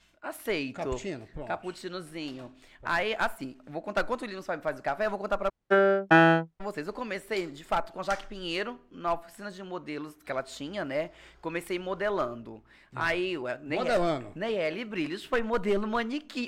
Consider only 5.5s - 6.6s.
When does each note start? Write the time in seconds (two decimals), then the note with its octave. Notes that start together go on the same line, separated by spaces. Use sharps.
5.71 G3
6.11 E3